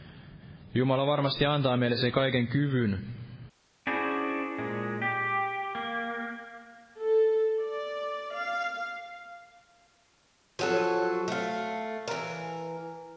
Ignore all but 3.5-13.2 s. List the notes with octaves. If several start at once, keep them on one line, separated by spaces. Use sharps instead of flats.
C#4 D4 E4 F#4 G#4 C5
A#2 G#3
G4
A#3
A4
D5
F5
F3 F#3 A4
A3 F5
E3 A#4